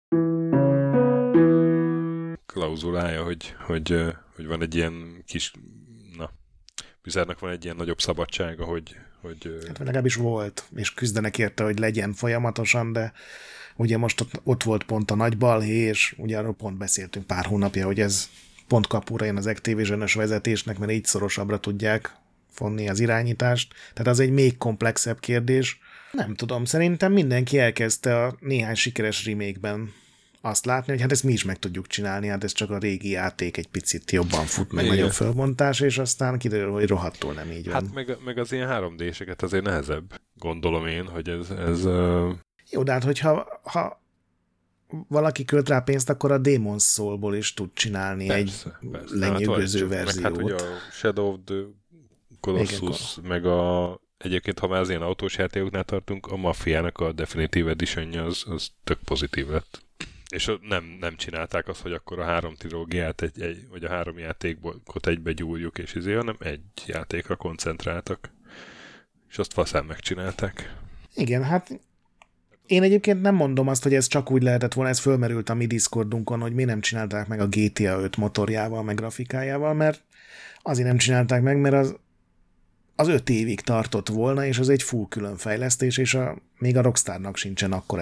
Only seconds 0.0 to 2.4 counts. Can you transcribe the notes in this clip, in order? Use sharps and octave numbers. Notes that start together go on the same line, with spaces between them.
E3
C#3
B3
E3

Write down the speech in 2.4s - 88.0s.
klauzulája, hogy, hogy, hogy van egy ilyen kis, na, Blizzardnak van egy ilyen nagyobb szabadsága, hogy... hogy hát legalábbis volt, és küzdenek érte, hogy legyen folyamatosan, de ugye most ott, ott volt pont a nagy balhé, és ugye arról pont beszéltünk pár hónapja, hogy ez pont kapura jön az activision vezetésnek, mert így szorosabbra tudják fonni az irányítást. Tehát az egy még komplexebb kérdés. Nem tudom, szerintem mindenki elkezdte a néhány sikeres remake azt látni, hogy hát ezt mi is meg tudjuk csinálni, hát ez csak a régi játék egy picit jobban fut, meg Igen. nagyobb fölbontás, és aztán kiderül, hogy rohadtul nem így van. Hát meg, meg az ilyen 3D-seket azért nehezebb, gondolom én, hogy ez... ez. Jó, de hát hogyha ha valaki költ rá pénzt, akkor a Demon's Soul-ból is tud csinálni persze, egy persze. lenyűgöző hát, verziót. Meg hát ugye a Shadow of the Colossus, Igen, meg a egyébként, ha már az ilyen autós játékoknál tartunk, a Mafiának a Definitive edition az, az tök pozitív lett. És nem, nem csinálták azt, hogy akkor a három trilógiát, egy, egy, vagy a három játékot egybe gyúrjuk, és izé, hanem egy játékra koncentráltak. És azt faszán megcsinálták. Igen, hát én egyébként nem mondom azt, hogy ez csak úgy lehetett volna, ez fölmerült a mi Discordunkon, hogy mi nem csinálták meg a GTA 5 motorjával, meg grafikájával, mert azért nem csinálták meg, mert az az öt évig tartott volna, és az egy full külön fejlesztés, és a, még a Rockstarnak sincsen akkora